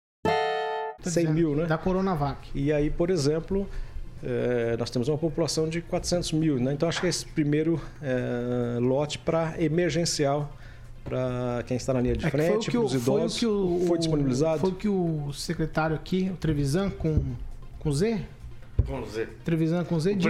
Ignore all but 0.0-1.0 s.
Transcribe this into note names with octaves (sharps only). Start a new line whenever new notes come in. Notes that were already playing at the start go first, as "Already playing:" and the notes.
A4 D#5 F5 F#5